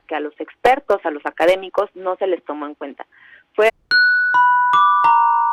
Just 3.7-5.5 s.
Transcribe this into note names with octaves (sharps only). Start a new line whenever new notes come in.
F#6
B5
D6
A#5